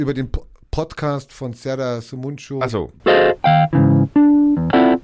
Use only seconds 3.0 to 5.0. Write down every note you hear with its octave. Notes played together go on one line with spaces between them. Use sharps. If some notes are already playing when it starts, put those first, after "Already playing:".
F#4 G#4 A4 C5 D#5 F5
D#3 F5 G5
G#2 C#3 E3
D4
E2
C4 E4 F4 A4 D5 F#5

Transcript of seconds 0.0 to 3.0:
über den Po- Podcast von Serda Sumunchu so.